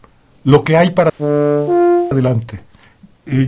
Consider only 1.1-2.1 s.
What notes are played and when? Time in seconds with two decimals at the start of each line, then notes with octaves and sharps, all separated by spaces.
1.21 D3
1.68 F4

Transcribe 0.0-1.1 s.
lo que hay para